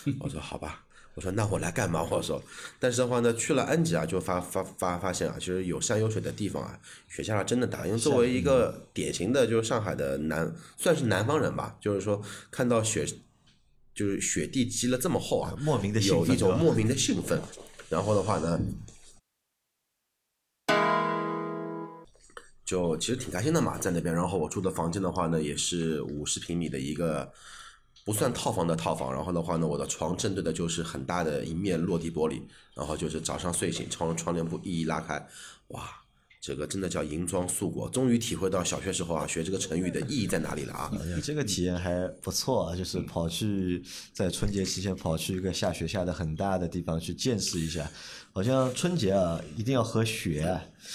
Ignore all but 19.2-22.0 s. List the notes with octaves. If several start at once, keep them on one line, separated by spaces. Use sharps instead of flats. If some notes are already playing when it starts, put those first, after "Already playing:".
E3 G#3 A#3 E4